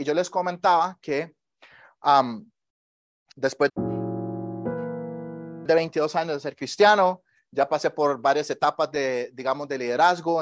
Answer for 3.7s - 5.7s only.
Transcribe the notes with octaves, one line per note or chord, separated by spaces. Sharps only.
A#2 F#3 C#4 E4 G#4
E3 A#3 E4 B4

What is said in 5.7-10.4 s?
de 22 años de ser cristiano, ya pasé por varias etapas de, digamos, de liderazgo.